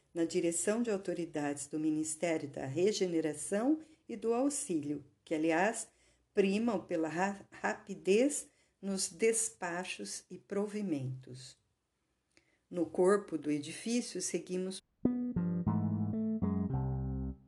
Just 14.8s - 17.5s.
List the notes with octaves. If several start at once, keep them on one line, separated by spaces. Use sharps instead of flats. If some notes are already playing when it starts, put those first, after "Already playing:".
B3
G2 F3
G#2 E3 A3
A3
F#2 G#3
C2 C3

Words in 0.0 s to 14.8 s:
na direção de autoridades do Ministério da Regeneração e do Auxílio, que, aliás, primam pela ra rapidez nos despachos e provimentos. No corpo do edifício, seguimos